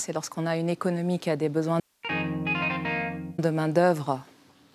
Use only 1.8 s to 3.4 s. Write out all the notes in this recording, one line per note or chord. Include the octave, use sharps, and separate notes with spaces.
A#4
F2 D#3 D#4 G#4
G#4
F4
D#4
C4 F4
A#3 D#4